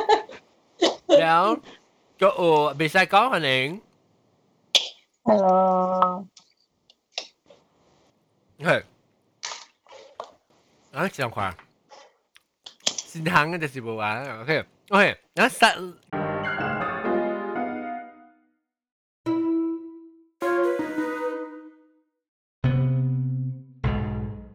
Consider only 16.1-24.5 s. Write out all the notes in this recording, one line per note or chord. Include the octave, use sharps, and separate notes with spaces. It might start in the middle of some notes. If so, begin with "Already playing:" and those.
G#1 G2 D#3
F6 F#6 G#6 C7 F#7
F#1 C#2 A2 D#4 G#4 E7
A1 C#5 D#6 A6
G3 G#3 B3 F4 G#4 D#5
B3 D#4 F5 F#5
E4
F4 C#5
B4
D#4
D#4
C3 B3
B1 G#2 B2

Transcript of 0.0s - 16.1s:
然後，個哦，未使講可能。Hello。係。啊，这样快，先行嘅就是冇玩，OK OK，啊实